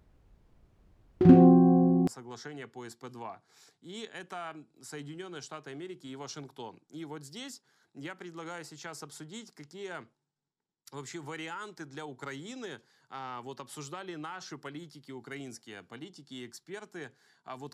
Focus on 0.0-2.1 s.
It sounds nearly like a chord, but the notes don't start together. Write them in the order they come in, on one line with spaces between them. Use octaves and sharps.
F#4 F3 C4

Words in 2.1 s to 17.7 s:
соглашения по СП-2. И это Соединенные Штаты Америки и Вашингтон. И вот здесь я предлагаю сейчас обсудить, какие вообще варианты для Украины а, вот обсуждали наши политики, украинские политики и эксперты, а вот